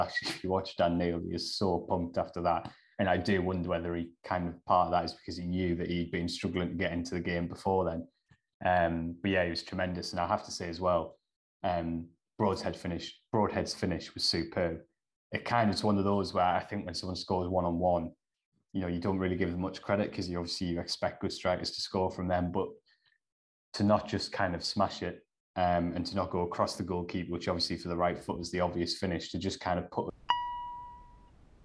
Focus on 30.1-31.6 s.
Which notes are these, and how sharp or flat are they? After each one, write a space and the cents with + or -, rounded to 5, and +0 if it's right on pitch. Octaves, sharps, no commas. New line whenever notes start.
B5 -30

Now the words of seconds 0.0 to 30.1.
actually, if you watch Dan Neil, he is so pumped after that. And I do wonder whether he kind of part of that is because he knew that he'd been struggling to get into the game before then. Um, but yeah, he was tremendous. And I have to say as well, um, Broadhead finish, Broadhead's finish was superb. It kind of is one of those where I think when someone scores one on one, you know, you don't really give them much credit because you obviously you expect good strikers to score from them, but to not just kind of smash it um, and to not go across the goalkeeper, which obviously for the right foot was the obvious finish, to just kind of put